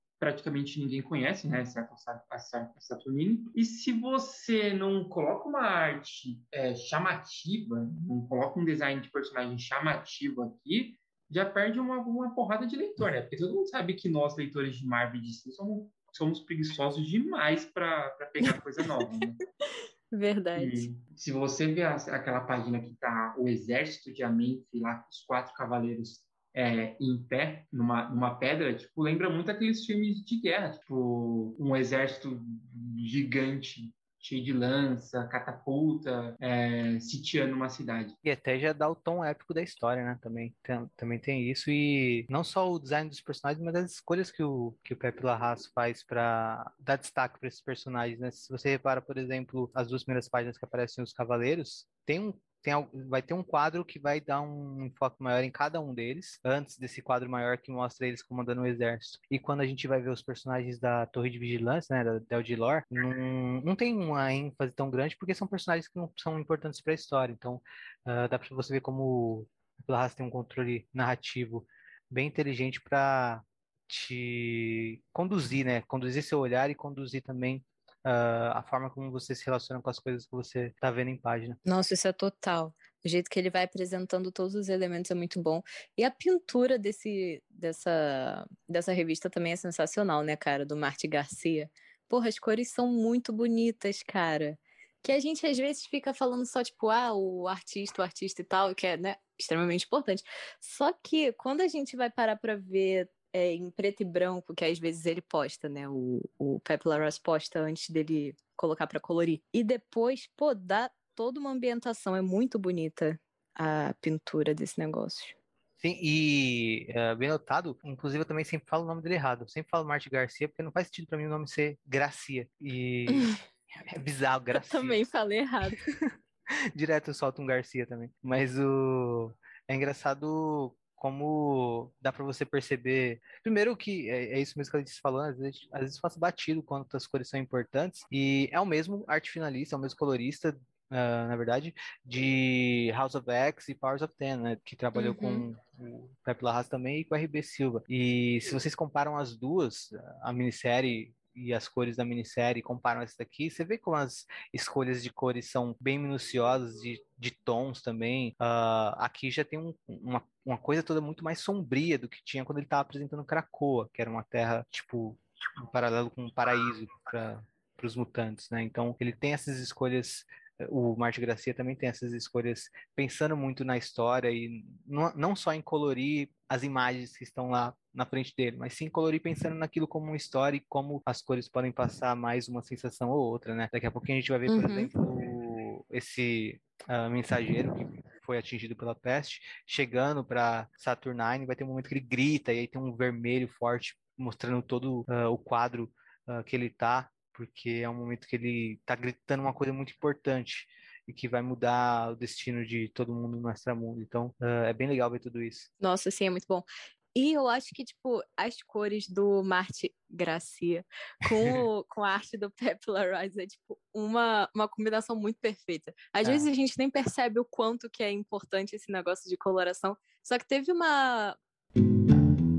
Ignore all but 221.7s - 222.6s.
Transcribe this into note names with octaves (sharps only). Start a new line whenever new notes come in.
G1 G#2 B2
F1 F2 D3 A3
E2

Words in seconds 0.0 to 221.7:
praticamente ninguém conhece, né, exceto a Saturnine. E se você não coloca uma arte é, chamativa, não coloca um design de personagem chamativo aqui, já perde uma, uma porrada de leitor, né? Porque todo mundo sabe que nós, leitores de Marvel e DC, somos, somos preguiçosos demais para pegar coisa nova, né? Verdade. E se você ver aquela página que tá o exército de Amenfi lá, os quatro cavaleiros é, em pé, numa, numa pedra, tipo, lembra muito aqueles filmes de guerra, tipo, um exército gigante cheio de lança, catapulta, é, sitiando uma cidade. E até já dá o tom épico da história, né? Também tem, também tem isso. E não só o design dos personagens, mas as escolhas que o, que o Pepe Larraz faz para dar destaque para esses personagens, né? Se você repara, por exemplo, as duas primeiras páginas que aparecem os Cavaleiros, tem um tem, vai ter um quadro que vai dar um enfoque maior em cada um deles, antes desse quadro maior que mostra eles comandando o exército. E quando a gente vai ver os personagens da Torre de Vigilância, né, da Del não, não tem uma ênfase tão grande, porque são personagens que não são importantes para a história. Então, uh, dá para você ver como o Blas tem um controle narrativo bem inteligente para te conduzir, né? Conduzir seu olhar e conduzir também uh, a forma como você se relaciona com as coisas que você está vendo em página. Nossa, isso é total. O jeito que ele vai apresentando todos os elementos é muito bom. E a pintura desse, dessa, dessa revista também é sensacional, né, cara? Do Marte Garcia. Porra, as cores são muito bonitas, cara. Que a gente às vezes fica falando só, tipo, ah, o artista, o artista e tal, que é, né, extremamente importante. Só que quando a gente vai parar pra ver é, em preto e branco, que às vezes ele posta, né? O, o Pepe Larraz posta antes dele colocar para colorir. E depois, pô, dá toda uma ambientação. É muito bonita a pintura desse negócio. Sim, e é, bem notado, inclusive eu também sempre falo o nome dele errado. Eu sempre falo Marte Garcia, porque não faz sentido para mim o nome ser Gracia. E é bizarro, Gracia. Eu também falei errado. Direto eu solto um Garcia também. Mas o. É engraçado como dá para você perceber. Primeiro que é, é, isso mesmo que a gente falou, às vezes, às vezes faço batido quanto as cores são importantes, e é o mesmo arte finalista, é o mesmo colorista, Uh, na verdade, de House of X e Powers of Ten, né, que trabalhou uhum. com o Pepe Larraz também e com o RB Silva. E se vocês comparam as duas, a minissérie e as cores da minissérie comparam essa daqui, você vê como as escolhas de cores são bem minuciosas, de, de tons também. Uh, aqui já tem um, uma, uma coisa toda muito mais sombria do que tinha quando ele estava apresentando Krakoa, que era uma terra, tipo, um paralelo com um paraíso para os mutantes, né? Então ele tem essas escolhas o Marte Gracia também tem essas escolhas pensando muito na história e não, não só em colorir as imagens que estão lá na frente dele, mas sim colorir pensando naquilo como uma história e como as cores podem passar mais uma sensação ou outra, né? Daqui a pouquinho a gente vai ver, uhum. por exemplo, esse uh, mensageiro que foi atingido pela peste chegando para Saturnine, vai ter um momento que ele grita e aí tem um vermelho forte mostrando todo uh, o quadro uh, que ele tá porque é um momento que ele está gritando uma coisa muito importante e que vai mudar o destino de todo mundo no extramundo. Então, uh, é bem legal ver tudo isso. Nossa, sim, é muito bom. E eu acho que, tipo, as cores do Marte Gracia com, o, com a arte do Pepe Larraz é, tipo, uma, uma combinação muito perfeita. Às é. vezes a gente nem percebe o quanto que é importante esse negócio de coloração. Só que teve uma,